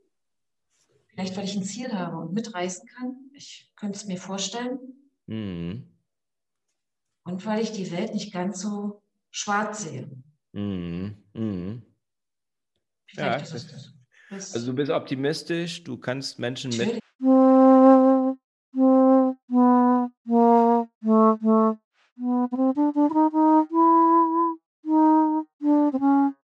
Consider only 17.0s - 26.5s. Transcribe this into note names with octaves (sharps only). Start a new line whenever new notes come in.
C4
C4
B3
A#3
A3
A3
B3
B3
C4
D4
D4
E4
D#4
D#4
E4
D#4
D4
C4
C#4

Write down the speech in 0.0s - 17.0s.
vielleicht, weil ich ein Ziel habe und mitreißen kann. Ich könnte es mir vorstellen. Mhm. Und weil ich die Welt nicht ganz so schwarz sehe. Mhm. Mhm. Vielleicht ja, ist es das. Also du bist optimistisch, du kannst Menschen Natürlich.